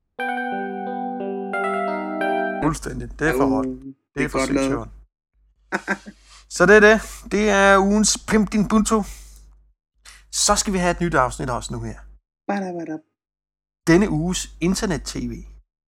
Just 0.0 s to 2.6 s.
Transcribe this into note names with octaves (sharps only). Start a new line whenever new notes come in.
B3 G5
F#5
G5
G3
B3
G3
G3 F5
E5
F5
D#4
G3 G5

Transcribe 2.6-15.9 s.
Fuldstændig. Det er for hot. Det, det er for sindssygt. Så det er det. Det er ugens Pimp Din Buntu. Så skal vi have et nyt afsnit også nu her. Badabadab. Denne uges internet-tv.